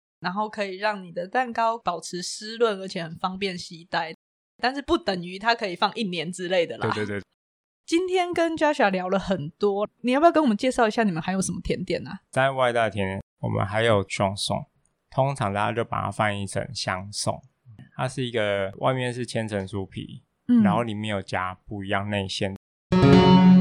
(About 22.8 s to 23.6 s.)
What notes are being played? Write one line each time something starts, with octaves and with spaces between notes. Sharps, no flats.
F#3
C#3
F#3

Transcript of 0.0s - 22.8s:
然后可以让你的蛋糕保持湿润，而且很方便携带。但是不等于它可以放一年之类的啦。对对对。今天跟 Joshua 聊了很多，你要不要跟我们介绍一下你们还有什么甜点啊？在外带甜点，我们还有香颂，通常大家就把它翻译成香颂。它是一个外面是千层酥皮，嗯，然后里面有加不一样内馅。